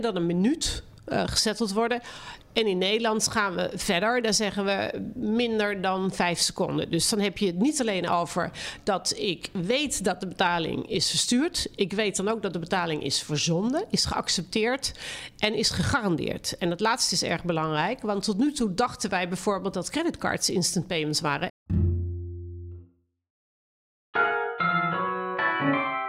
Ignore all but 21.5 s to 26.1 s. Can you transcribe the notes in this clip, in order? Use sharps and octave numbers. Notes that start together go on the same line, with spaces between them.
F2 F4
G#4 A#4 F5 F#5
E3 F3 F5 E6
F#3 B4 C#5
E4 F#4 A5
D3 C#4
G4 E5 C6 D6